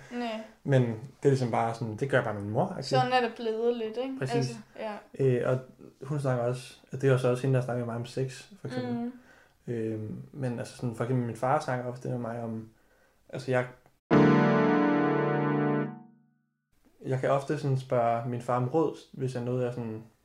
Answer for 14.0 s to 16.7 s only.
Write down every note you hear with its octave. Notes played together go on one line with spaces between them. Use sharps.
D3 F#3 G#3 A#3 E4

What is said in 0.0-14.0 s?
Nej. Men det er ligesom bare sådan, det gør bare min mor. Okay? Sådan er det blevet lidt, ikke? Præcis. Altså, ja. øh, og hun snakker også, at det er også hende, der snakker med mig om sex, for eksempel. Mm. Øh, men altså sådan, for eksempel min far snakker ofte med mig om, altså jeg,